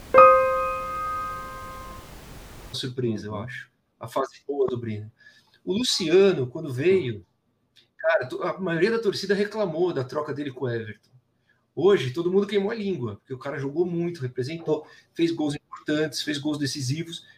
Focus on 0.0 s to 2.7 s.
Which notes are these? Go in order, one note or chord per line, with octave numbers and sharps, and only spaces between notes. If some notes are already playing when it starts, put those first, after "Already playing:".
C5 D#6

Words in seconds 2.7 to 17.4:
surpresa, eu acho. A fase boa do Brenner. O Luciano, quando veio, cara, a maioria da torcida reclamou da troca dele com o Everton. Hoje, todo mundo queimou a língua, porque o cara jogou muito, representou, fez gols importantes, fez gols decisivos,